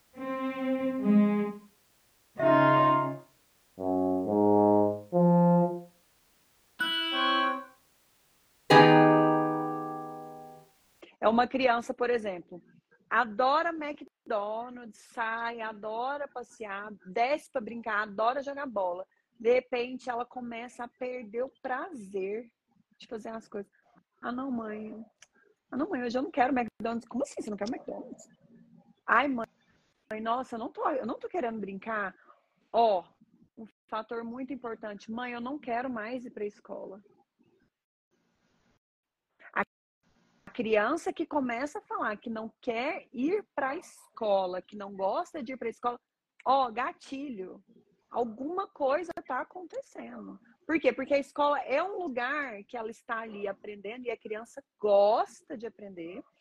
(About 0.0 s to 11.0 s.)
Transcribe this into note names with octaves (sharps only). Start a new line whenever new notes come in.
C4
G#3
C#3 D#4 F4 E5
F#2
G#2
F3
E4 F#6
C4 C#5 G5
D#3 B3 D#4 G4 G#4 B4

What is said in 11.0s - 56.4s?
É uma criança, por exemplo, adora McDonald's, sai, adora passear, desce para brincar, adora jogar bola. De repente, ela começa a perder o prazer de fazer as coisas. Ah, não, mãe. Ah, não, mãe, hoje eu não quero McDonald's. Como assim? Você não quer McDonald's? Ai, mãe, nossa, eu não tô, eu não tô querendo brincar. Ó, um fator muito importante. Mãe, eu não quero mais ir para escola. Criança que começa a falar que não quer ir para a escola, que não gosta de ir para a escola, ó, gatilho. Alguma coisa está acontecendo. Por quê? Porque a escola é um lugar que ela está ali aprendendo e a criança gosta de aprender.